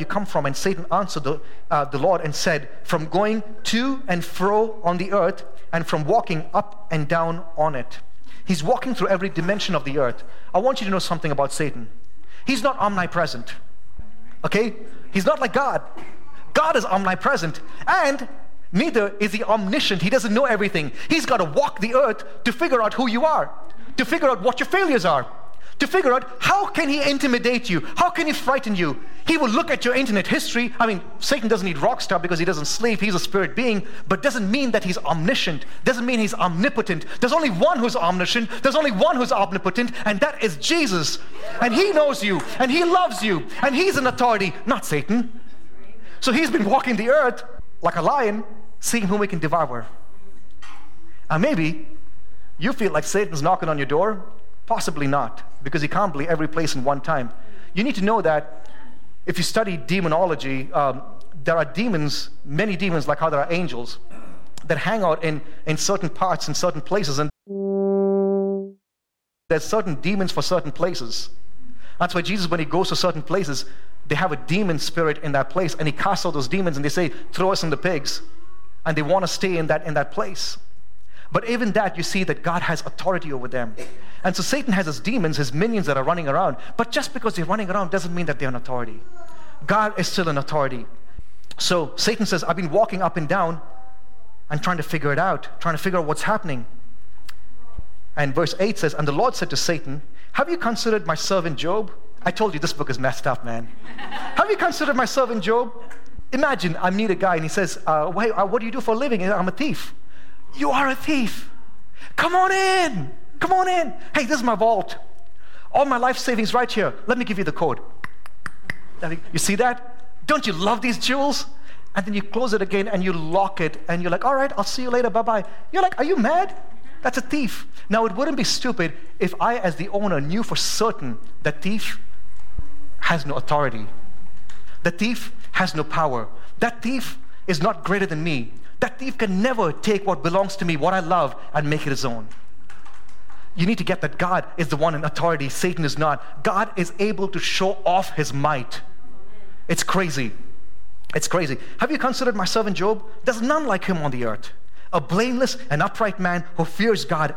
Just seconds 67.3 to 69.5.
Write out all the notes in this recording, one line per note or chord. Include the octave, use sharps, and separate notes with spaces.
G3